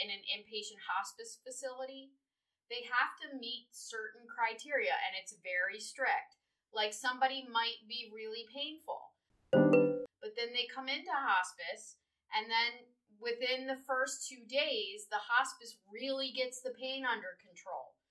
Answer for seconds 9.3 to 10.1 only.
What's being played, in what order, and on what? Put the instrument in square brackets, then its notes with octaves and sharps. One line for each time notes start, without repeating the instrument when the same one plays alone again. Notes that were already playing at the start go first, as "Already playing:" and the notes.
[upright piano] D#3 G3 B3 D4 [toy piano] C5
[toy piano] B4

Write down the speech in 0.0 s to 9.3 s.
in an inpatient hospice facility, they have to meet certain criteria and it's very strict. Like somebody might be really painful,